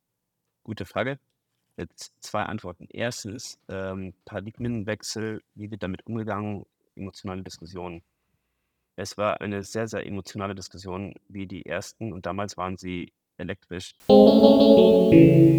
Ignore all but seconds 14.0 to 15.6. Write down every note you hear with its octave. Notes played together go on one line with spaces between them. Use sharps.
G#3 C4
A3 C#4
A3 C#4
A3 C#4
F#3 A3
C#3 E3